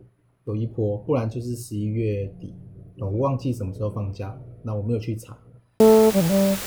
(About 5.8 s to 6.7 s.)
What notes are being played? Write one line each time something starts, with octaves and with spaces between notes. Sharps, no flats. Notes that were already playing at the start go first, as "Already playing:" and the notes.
Already playing: A3
G3
E3
G3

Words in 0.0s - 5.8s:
有一波，不然就是十一月底。我忘记什么时候放假，那我没有去查。